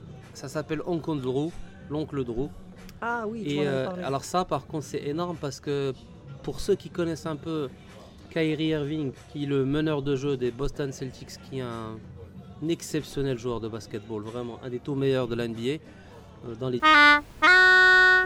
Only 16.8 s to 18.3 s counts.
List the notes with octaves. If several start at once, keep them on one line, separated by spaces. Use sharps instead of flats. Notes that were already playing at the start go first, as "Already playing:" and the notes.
D#4
D4
D#4
F#4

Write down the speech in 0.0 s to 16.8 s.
ça s'appelle Uncle Drew, l'oncle Drew. Ah oui, tu Et alors ça, par contre, c'est énorme parce que pour ceux qui connaissent un peu Kyrie Irving, qui est le meneur de jeu des Boston Celtics, qui est un exceptionnel joueur de basketball, vraiment un des tout meilleurs de la NBA, euh, dans les